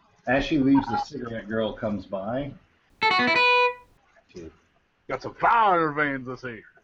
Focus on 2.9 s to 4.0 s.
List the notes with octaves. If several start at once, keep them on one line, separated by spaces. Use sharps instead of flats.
A4
F#4
B3
E4
B4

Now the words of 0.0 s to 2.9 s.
As she leaves, the cigarette girl comes by.